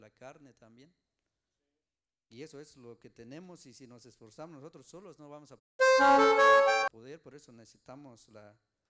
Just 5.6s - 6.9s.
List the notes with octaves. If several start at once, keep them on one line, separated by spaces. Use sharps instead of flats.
C5
C#4
A4
C#5
G5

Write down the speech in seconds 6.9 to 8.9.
poder, por eso necesitamos la